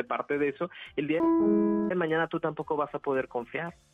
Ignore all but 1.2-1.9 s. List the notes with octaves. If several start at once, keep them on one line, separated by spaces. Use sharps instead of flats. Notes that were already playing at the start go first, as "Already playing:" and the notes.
Already playing: E4
G#3